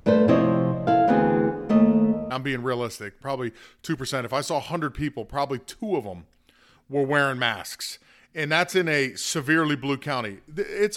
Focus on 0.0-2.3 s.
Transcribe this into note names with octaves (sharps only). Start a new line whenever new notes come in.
G2 A3 A4 B4 C5
C3 F3 E4 C5 C#5 D#5
E4 A4 F5
D2 E3 B3 C4 G#4
D#2 A3 D#5